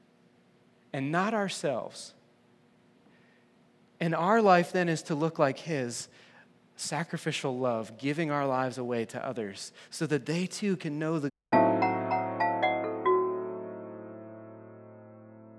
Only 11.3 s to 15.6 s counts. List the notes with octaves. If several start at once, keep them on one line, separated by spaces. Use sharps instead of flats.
A2 F#3 A3 C4 D#4 F5 A5
F#5 A#5
F#5 A#5
F5 A5
D#5 F#5
A4
F#4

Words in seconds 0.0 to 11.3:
and not ourselves. And our life then is to look like His sacrificial love, giving our lives away to others so that they too can know the